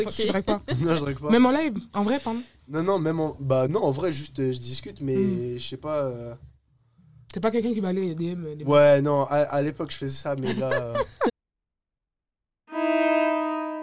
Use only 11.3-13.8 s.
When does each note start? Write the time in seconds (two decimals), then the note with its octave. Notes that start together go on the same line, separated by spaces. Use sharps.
12.71 D#4 E4